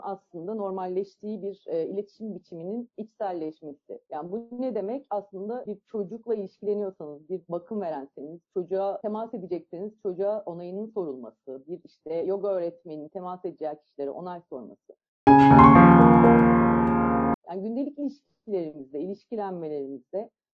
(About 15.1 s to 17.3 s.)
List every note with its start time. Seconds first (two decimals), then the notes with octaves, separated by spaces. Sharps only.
15.27 C#3 G#5
15.51 D#2
15.59 C6
15.64 C#6
15.75 F3
15.99 A#3
16.24 A#3